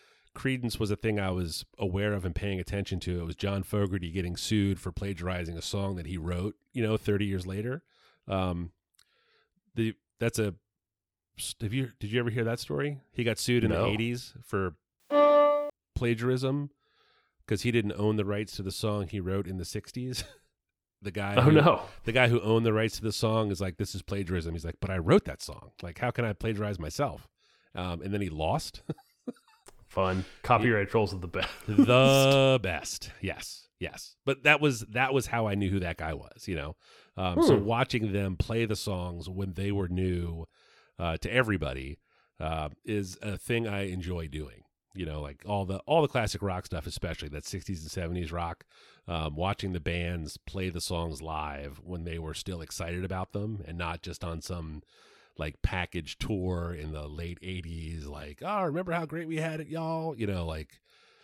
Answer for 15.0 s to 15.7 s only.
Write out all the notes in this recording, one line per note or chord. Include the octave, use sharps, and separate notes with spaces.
D4